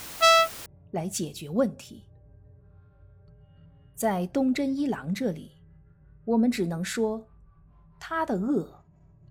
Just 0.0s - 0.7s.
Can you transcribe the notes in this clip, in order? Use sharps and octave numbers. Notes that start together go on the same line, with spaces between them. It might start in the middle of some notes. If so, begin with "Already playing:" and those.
E5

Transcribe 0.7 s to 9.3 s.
来解决问题。在东真一郎这里，我们只能说，他的恶